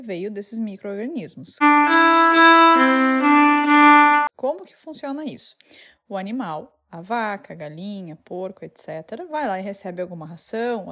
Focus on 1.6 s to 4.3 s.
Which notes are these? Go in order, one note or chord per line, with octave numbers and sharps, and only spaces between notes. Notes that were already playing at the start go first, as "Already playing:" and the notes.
Already playing: D4
E4
E4
C4
D4
D4